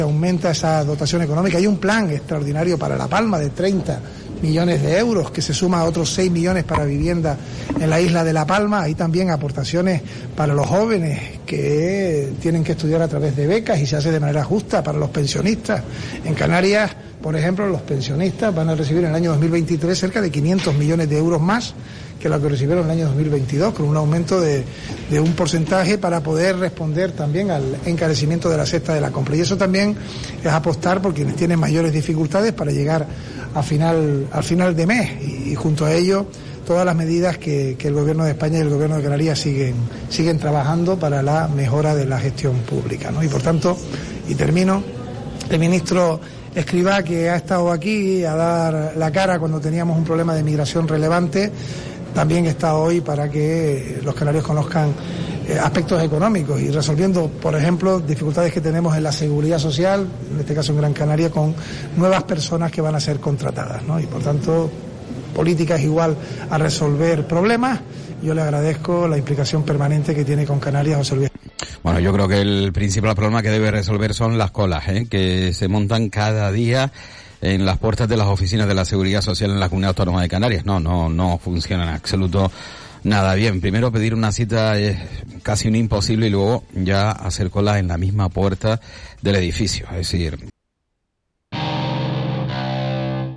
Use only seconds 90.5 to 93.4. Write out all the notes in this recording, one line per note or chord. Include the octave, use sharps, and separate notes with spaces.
C2 D#3
C2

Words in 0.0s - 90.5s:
aumenta esa dotación económica. Hay un plan extraordinario para La Palma de 30 millones de euros, que se suma a otros 6 millones para vivienda en la isla de La Palma. Hay también aportaciones para los jóvenes que tienen que estudiar a través de becas y se hace de manera justa para los pensionistas. En Canarias, por ejemplo, los pensionistas van a recibir en el año 2023 cerca de 500 millones de euros más que lo que recibieron en el año 2022, con un aumento de, un porcentaje para poder responder también al encarecimiento de la cesta de la compra. Y eso también es apostar por quienes tienen mayores dificultades para llegar a final, al final de mes y, y junto a ello todas las medidas que, que, el Gobierno de España y el Gobierno de Canarias siguen, siguen trabajando para la mejora de la gestión pública. ¿no? Y por tanto, y termino, el ministro Escribá, que ha estado aquí a dar la cara cuando teníamos un problema de migración relevante, también está hoy para que los canarios conozcan eh, aspectos económicos y resolviendo, por ejemplo, dificultades que tenemos en la seguridad social, en este caso en Gran Canaria, con nuevas personas que van a ser contratadas. Y por tanto, política es igual a resolver problemas. Yo le agradezco la implicación permanente que tiene con Canarias José Luis. Bueno, yo creo que el principal problema que debe resolver son las colas, ¿eh? que se montan cada día en las puertas de las oficinas de la Seguridad Social en la Comunidad Autónoma de Canarias. No, no, no funciona en absoluto nada bien. Primero pedir una cita es casi un imposible y luego ya hacer cola en la misma puerta del edificio. Es decir,